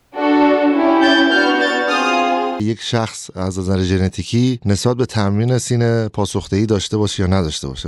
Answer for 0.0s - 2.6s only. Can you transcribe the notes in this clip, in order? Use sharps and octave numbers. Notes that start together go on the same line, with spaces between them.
D4 F#4 A4
C#4 E4 G4
G6 A6
B3 D4 F#4 F6 G6
G6 A6
C4 F4 G#4 D#6 F6